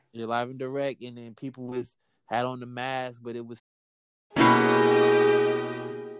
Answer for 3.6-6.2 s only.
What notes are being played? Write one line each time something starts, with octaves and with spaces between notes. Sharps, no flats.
B2 A#3 C#4 E4 G4 G#4 D#5 F5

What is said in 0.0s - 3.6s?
You're live and direct, and then people was had on the mask, but it was